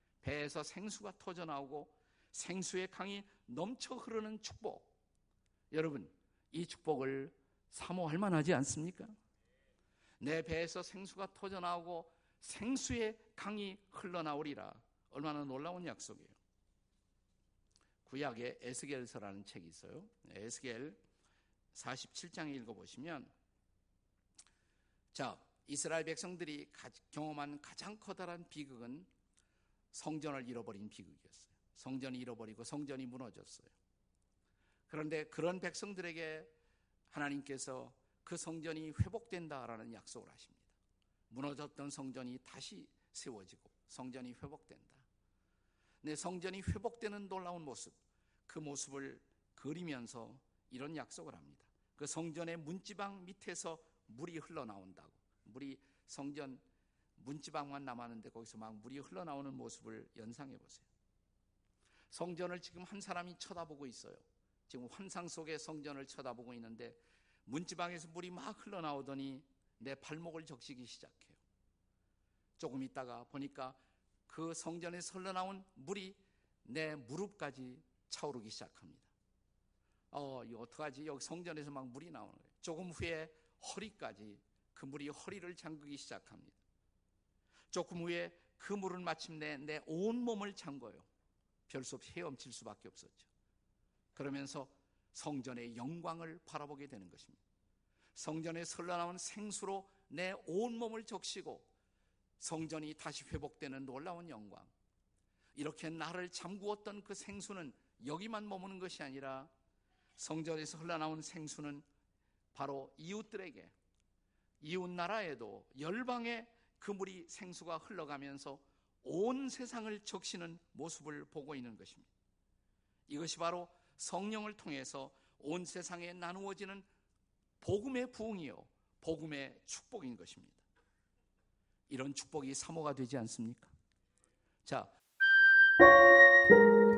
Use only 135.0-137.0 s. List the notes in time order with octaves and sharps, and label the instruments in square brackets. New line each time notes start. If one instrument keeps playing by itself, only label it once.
[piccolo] G6
[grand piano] F4 C#5 C#6 [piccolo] A#6
[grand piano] G#3 A#4